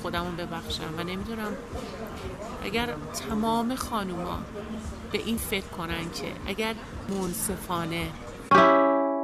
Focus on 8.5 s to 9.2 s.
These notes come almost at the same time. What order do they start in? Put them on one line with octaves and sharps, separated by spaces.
C#4 G4 E4